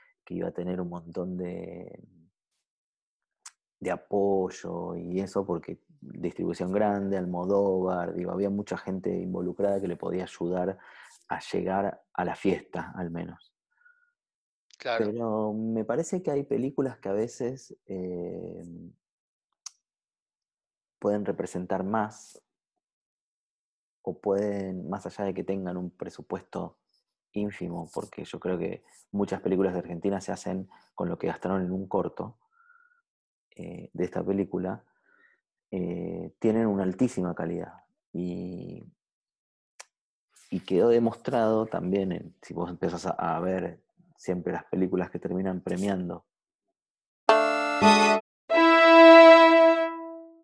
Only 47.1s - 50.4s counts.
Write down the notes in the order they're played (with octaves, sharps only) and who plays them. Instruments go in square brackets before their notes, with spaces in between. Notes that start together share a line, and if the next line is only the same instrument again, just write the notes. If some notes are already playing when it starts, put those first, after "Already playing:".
[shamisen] A3 [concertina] D4 F5 E6
[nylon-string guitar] G#3 [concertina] D4 F#4 [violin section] A4 E5 D#6
[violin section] E4 E5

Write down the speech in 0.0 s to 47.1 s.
que iba a tener un montón de, de apoyo y eso porque distribución grande, Almodóvar, digo, había mucha gente involucrada que le podía ayudar a llegar a la fiesta, al menos. Claro. Pero me parece que hay películas que a veces eh, pueden representar más o pueden, más allá de que tengan un presupuesto ínfimo, porque yo creo que muchas películas de Argentina se hacen con lo que gastaron en un corto eh, de esta película, eh, tienen una altísima calidad. Y, quedó demostrado también, si vos empiezas a, ver siempre las películas que terminan premiando